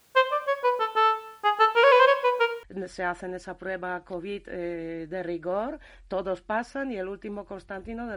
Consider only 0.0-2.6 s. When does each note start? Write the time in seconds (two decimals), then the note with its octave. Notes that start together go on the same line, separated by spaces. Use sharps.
0.16 C5
0.32 D5
0.48 C#5
0.64 B4
0.80 A4
0.96 A4
1.44 G#4
1.60 A4
1.76 A#4
1.83 C#5
1.92 B4
2.00 C5
2.07 C#5
2.24 B4
2.40 A#4